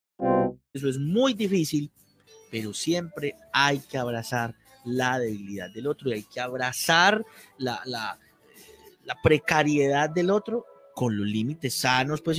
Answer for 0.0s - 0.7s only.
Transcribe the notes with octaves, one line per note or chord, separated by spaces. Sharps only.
C2 B2 G3 C4 F4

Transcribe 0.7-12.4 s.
eso es muy difícil, pero siempre hay que abrazar la debilidad del otro y hay que abrazar la, la, precariedad del otro con los límites sanos, pues,